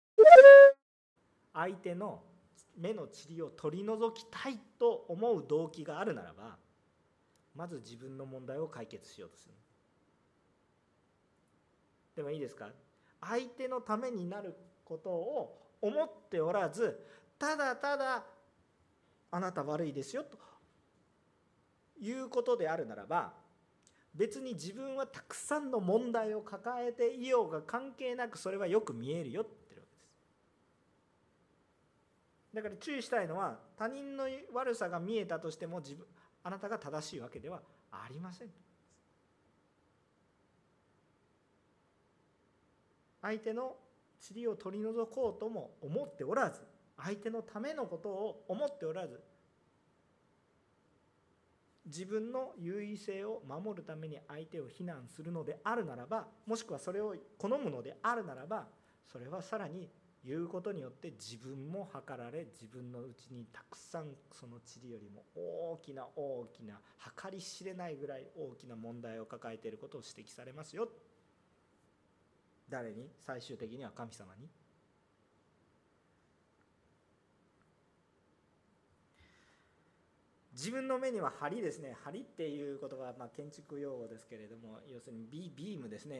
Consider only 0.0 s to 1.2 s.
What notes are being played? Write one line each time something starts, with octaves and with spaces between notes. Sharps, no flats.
A4
D#5
F5
C5
C#5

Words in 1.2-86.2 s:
相手の目の塵を取り除きたいと思う動機があるならばまず自分の問題を解決しようとする。でもいいですか？相手のためになることを思っておらずただただあなた悪いですよということであるならば別に自分はたくさんの問題を抱えていようが関係なくそれはよく見えるよ。だから注意したいのは他人の悪さが見えたとしても自分あなたが正しいわけではありません。相手の塵を取り除こうとも思っておらず相手のためのことを思っておらず自分の優位性を守るために相手を非難するのであるならばもしくはそれを好むのであるならばそれはさらにいうことによって自分も図られ自分のうちにたくさんその塵よりも大きな大きな計り知れないぐらい大きな問題を抱えていることを指摘されますよ。誰に？最終的には神様に。自分の目には梁ですね。梁っていう言葉はま建築用語ですけれども要するにビビームですね。